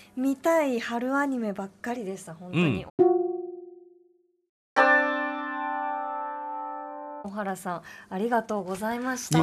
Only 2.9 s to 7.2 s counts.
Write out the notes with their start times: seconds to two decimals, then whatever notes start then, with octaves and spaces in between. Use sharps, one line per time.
2.99 F4 F#4
4.76 C4 D4 A5 D6